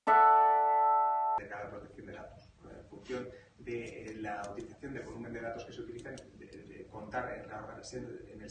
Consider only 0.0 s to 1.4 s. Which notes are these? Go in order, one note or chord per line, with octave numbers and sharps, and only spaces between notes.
A4 D5 E5 F#5